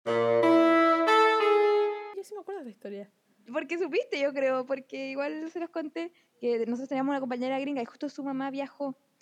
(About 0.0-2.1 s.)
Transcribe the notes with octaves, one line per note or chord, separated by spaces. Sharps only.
A#2
E4
A4
G#4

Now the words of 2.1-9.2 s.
Yo sí me acuerdo de esta historia. Porque supiste, yo creo, porque igual se los conté que nosotros teníamos una compañera gringa y justo su mamá viajó.